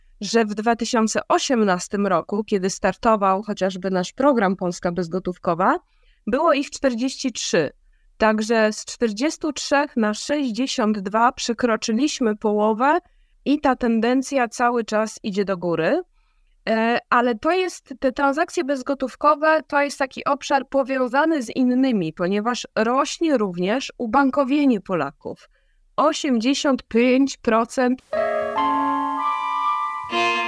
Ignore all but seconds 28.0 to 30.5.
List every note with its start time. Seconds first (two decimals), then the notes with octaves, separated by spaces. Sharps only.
28.13 A#3 G#4 C#5 D#5 E5
28.56 C#4 A5 C6
29.18 B5 D6
30.10 A#3 F4